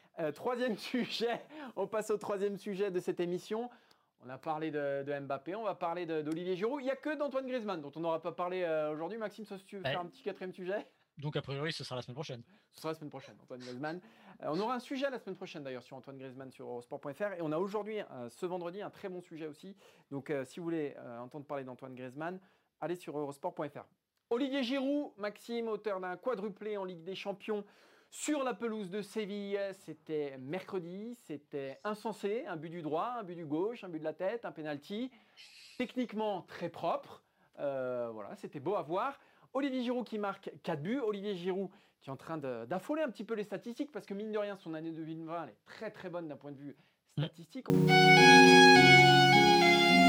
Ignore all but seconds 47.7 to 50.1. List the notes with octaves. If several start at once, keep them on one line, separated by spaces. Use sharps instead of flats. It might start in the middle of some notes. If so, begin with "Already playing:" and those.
Already playing: D#3 F#3 C#4 F#4 A#4
F#5
F3 C4 F#4 A#4 G#5
G#5
C#3 F#3 C#4 F4 F#5
F3 G#3 C#4 F4 G#4 G#5
F5
F#3 C4